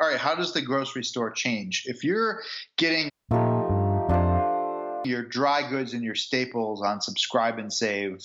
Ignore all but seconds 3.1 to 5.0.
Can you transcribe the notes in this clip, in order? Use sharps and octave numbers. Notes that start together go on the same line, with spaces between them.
A#2 F3 A3 D#4 G4
G2
F2 D4 F4 C5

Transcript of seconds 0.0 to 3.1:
all right, how does the grocery store change? If you're getting